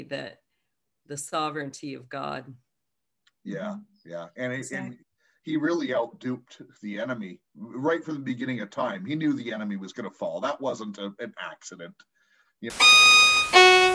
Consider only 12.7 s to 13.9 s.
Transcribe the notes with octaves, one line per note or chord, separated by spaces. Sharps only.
D#6
F#4